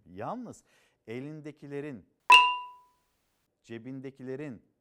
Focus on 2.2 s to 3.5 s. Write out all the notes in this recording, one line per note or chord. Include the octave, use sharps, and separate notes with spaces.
B5 E7 F7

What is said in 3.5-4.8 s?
cebindekilerin